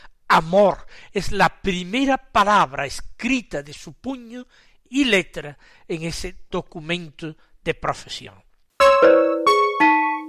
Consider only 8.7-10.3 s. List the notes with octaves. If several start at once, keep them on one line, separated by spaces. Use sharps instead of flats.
C#5 C6 E6
E4 B4 C5 D5
G#4 C#6
D#4 A5 B6 D#7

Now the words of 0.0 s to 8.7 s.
Amor es la primera palabra escrita de su puño y letra en ese documento de profesión.